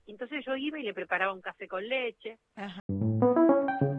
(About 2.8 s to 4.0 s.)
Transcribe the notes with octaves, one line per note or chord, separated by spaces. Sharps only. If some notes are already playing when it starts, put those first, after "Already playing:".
G2
A2
B3
E4
C#4
G5
C#3